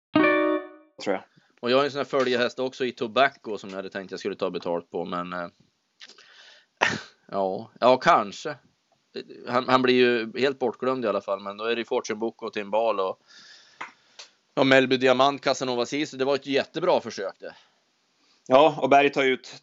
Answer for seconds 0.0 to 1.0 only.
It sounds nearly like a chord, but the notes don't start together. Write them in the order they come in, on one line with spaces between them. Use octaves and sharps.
D#4 F#4 D5